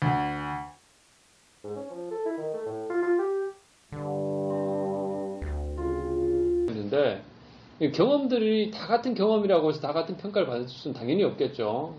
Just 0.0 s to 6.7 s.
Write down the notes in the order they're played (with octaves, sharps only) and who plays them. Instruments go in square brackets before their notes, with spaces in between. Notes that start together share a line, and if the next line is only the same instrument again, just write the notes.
[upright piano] D2
[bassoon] G#2
C#4
F3
A4
E4
D#3
A3
A2
F4
F4
G4
[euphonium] G2 [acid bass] D3
[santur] C4
[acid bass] D2
[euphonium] C#3 [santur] F4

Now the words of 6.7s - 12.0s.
있는데, 이 경험들이 다 같은 경험이라고 해서 다 같은 평가를 받을 수는 당연히 없겠죠.